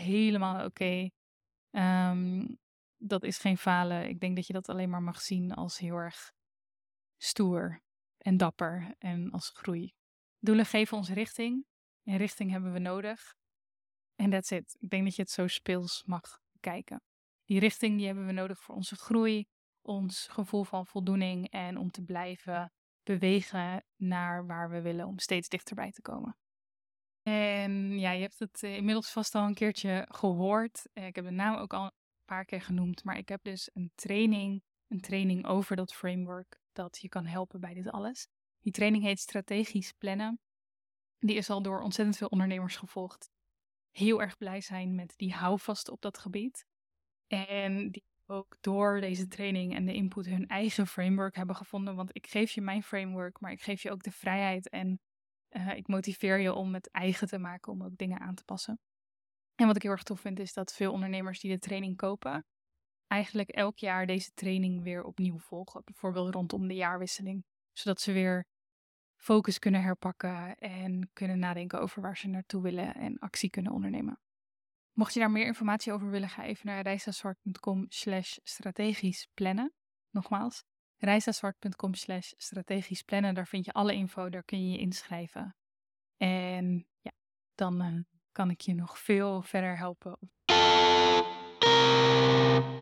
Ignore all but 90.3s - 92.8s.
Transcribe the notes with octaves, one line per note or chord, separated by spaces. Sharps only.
F4 A4
C3 A#4